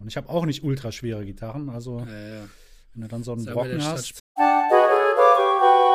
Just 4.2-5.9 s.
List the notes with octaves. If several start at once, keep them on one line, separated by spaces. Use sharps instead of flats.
D4 F#5 G5 A5
F#4 G#4 B4 D#5
G#4 A4 C#5
B4 C#5 F5 D6
G4 C#6
F#4 B4 G5 C#6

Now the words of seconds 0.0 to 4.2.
Und ich habe auch nicht ultra schwere Gitarren. Also Ja, ja. wenn du dann so einen Brocken hast.